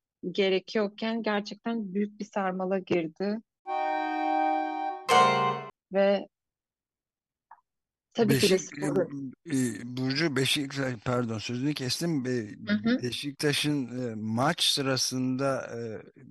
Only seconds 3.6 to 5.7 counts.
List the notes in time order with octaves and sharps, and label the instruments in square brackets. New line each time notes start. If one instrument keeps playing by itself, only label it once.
[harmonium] D#4 F#4 G5
[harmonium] C#3 G3 [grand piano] A3 A#4 C6 [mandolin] C5 D5 F#5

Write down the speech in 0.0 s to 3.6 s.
gerekiyorken gerçekten büyük bir sarmala girdi